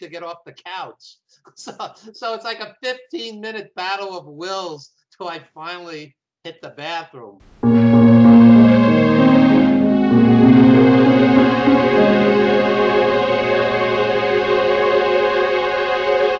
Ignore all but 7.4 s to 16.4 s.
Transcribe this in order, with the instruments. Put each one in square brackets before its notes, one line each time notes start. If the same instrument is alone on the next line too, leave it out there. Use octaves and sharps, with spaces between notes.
[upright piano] A#2 [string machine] C#5
[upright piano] A#2
[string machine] C5
[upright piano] A#2
[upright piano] G#3 [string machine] C5
[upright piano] D#3
[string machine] D#4
[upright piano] C4
[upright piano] G#3 [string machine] F4
[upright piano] G#3 [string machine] F#4
[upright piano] A#2 [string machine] G#4
[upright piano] C3 [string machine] C5
[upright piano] A#3
[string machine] C#5
[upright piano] C#4
C#4
C#4
G#3